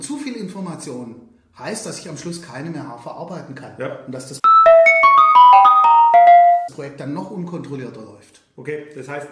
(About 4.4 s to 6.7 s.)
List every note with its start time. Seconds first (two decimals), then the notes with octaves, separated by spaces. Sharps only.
4.44 E6
4.66 E5
4.86 C#7
5.03 C#6
5.18 D#6
5.35 B5
5.53 G5
5.65 D#6
5.84 A#5
6.14 F5
6.27 F5